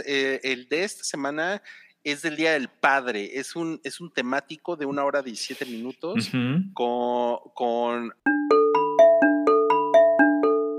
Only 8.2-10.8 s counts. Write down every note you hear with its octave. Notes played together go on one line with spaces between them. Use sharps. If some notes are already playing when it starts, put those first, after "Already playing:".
D4
A4
B5
E5
D4
A4
B5
E5
D4
A4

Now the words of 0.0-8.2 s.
Eh, el de esta semana es del Día del Padre. Es un, es un temático de una hora 17 minutos con, con